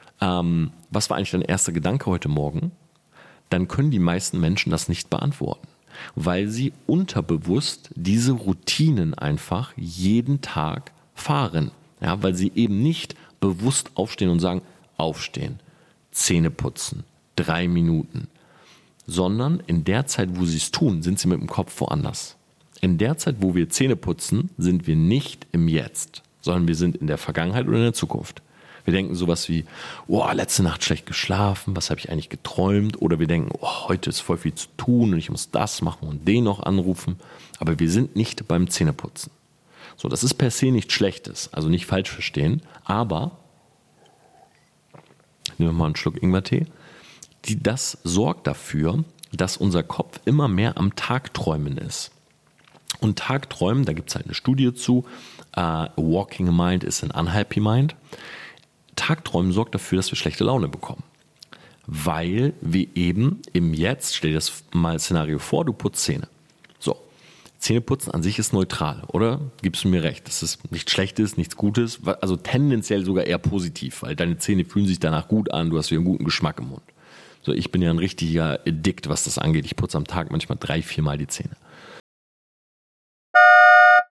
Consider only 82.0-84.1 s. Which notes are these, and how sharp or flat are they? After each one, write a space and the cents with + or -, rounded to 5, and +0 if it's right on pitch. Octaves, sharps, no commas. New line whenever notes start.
D#5 -40 F#5 -40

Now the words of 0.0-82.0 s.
Ähm, was war eigentlich dein erster Gedanke heute Morgen? Dann können die meisten Menschen das nicht beantworten, weil sie unterbewusst diese Routinen einfach jeden Tag fahren. Ja, weil sie eben nicht bewusst aufstehen und sagen, aufstehen, Zähne putzen, drei Minuten, sondern in der Zeit, wo sie es tun, sind sie mit dem Kopf woanders. In der Zeit, wo wir Zähne putzen, sind wir nicht im Jetzt, sondern wir sind in der Vergangenheit oder in der Zukunft. Wir denken sowas wie, oh, letzte Nacht schlecht geschlafen, was habe ich eigentlich geträumt? Oder wir denken, oh, heute ist voll viel zu tun und ich muss das machen und den noch anrufen. Aber wir sind nicht beim Zähneputzen. So, das ist per se nichts Schlechtes, also nicht falsch verstehen, aber nehmen wir mal einen Schluck Ingwertee die, das sorgt dafür, dass unser Kopf immer mehr am Tagträumen ist. Und Tagträumen, da gibt es halt eine Studie zu, uh, Walking Mind ist ein Unhappy Mind. Tagträumen sorgt dafür, dass wir schlechte Laune bekommen. Weil wir eben im Jetzt, stell dir das mal Szenario vor, du putzt Zähne. Zähneputzen an sich ist neutral, oder? Gibst du mir recht, dass es nichts Schlechtes, nichts Gutes, also tendenziell sogar eher positiv, weil deine Zähne fühlen sich danach gut an, du hast wieder einen guten Geschmack im Mund. So, ich bin ja ein richtiger Addict, was das angeht. Ich putze am Tag manchmal drei, vier Mal die Zähne.